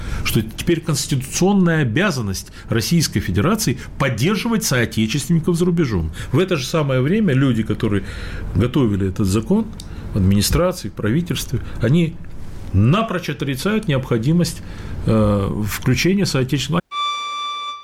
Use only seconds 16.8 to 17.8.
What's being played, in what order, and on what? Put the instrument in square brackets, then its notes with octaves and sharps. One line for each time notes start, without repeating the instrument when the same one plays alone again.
[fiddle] D6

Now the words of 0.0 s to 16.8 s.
что теперь конституционная обязанность Российской Федерации поддерживать соотечественников за рубежом. В это же самое время люди, которые готовили этот закон, администрации, правительстве, они напрочь отрицают необходимость э, включения соотечественного.